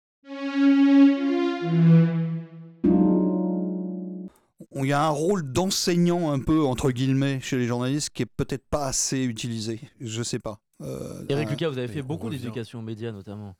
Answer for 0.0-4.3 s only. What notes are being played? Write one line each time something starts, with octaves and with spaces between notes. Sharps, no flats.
C#4
C#4
F4
E3
F#3 G#3 D4 D#4 F4